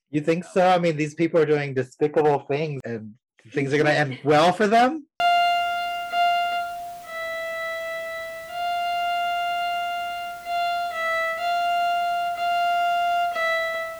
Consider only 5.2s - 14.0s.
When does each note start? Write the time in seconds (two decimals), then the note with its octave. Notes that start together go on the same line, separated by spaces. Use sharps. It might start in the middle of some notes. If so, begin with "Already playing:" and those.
Already playing: F5
6.11 F5
7.07 E5
8.51 F5
10.44 F5
10.93 E5
11.40 F5
12.37 F5
13.33 E5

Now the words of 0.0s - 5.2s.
You think so? I mean, these people are doing despicable things, and things are going to end well for them.